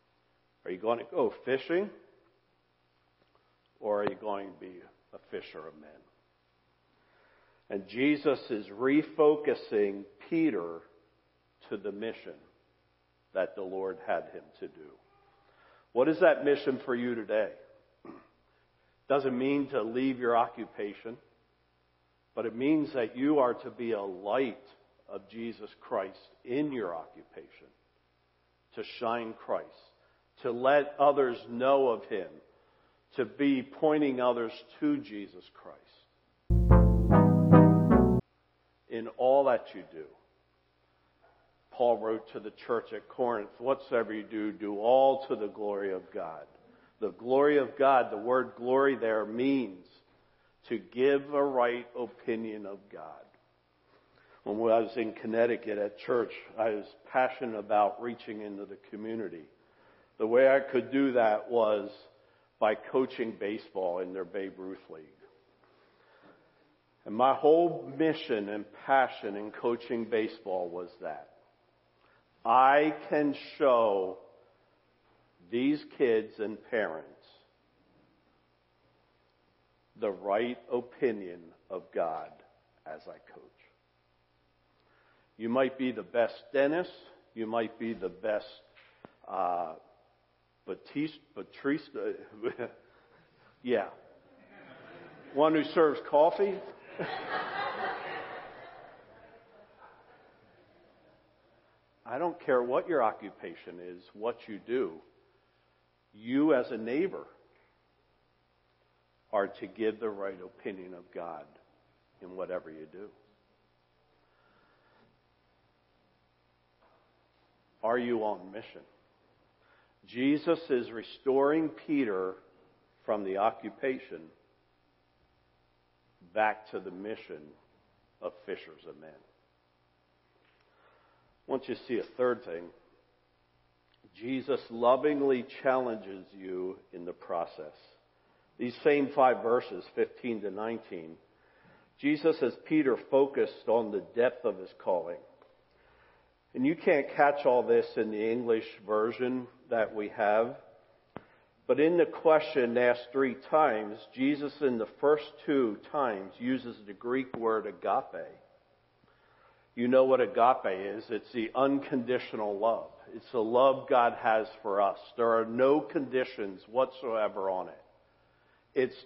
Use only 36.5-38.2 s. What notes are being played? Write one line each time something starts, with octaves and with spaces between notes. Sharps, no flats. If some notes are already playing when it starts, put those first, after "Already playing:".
Already playing: A#1 A2 F3
A#1 A2 F3
G#2 E3 G3 B3 D#4
G#2 E3 G3 B3 D#4
C2 B2 F#3 A3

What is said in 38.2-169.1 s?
in all that you do. Paul wrote to the church at Corinth, whatsoever you do, do all to the glory of God. The glory of God, the word glory there means to give a right opinion of God. When I was in Connecticut at church, I was passionate about reaching into the community. The way I could do that was by coaching baseball in their Babe Ruth League. And my whole mission and passion in coaching baseball was that. I can show these kids and parents the right opinion of God as I coach. You might be the best dentist. You might be the best uh, Batista, Batista, yeah, one who serves coffee. I don't care what your occupation is, what you do. You as a neighbor are to give the right opinion of God in whatever you do. Are you on mission? Jesus is restoring Peter from the occupation back to the mission of fishers of men. Want you see a third thing. Jesus lovingly challenges you in the process. These same five verses, 15 to 19, Jesus has Peter focused on the depth of his calling. And you can't catch all this in the English version that we have. But in the question asked three times, Jesus in the first two times uses the Greek word agape. You know what agape is. It's the unconditional love. It's the love God has for us. There are no conditions whatsoever on it. It's